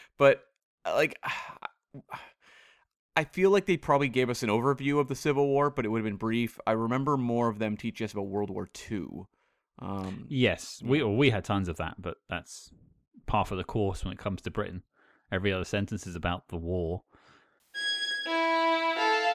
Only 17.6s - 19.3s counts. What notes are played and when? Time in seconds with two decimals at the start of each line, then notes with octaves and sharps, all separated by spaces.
17.76 G#6
18.27 E4
18.96 A4 F5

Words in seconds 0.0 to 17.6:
But like, I feel like they probably gave us an overview of the Civil War, but it would have been brief. I remember more of them teaching us about World War II. Um, Yes, we we had tons of that, but that's par of the course when it comes to Britain. Every other sentence is about the war.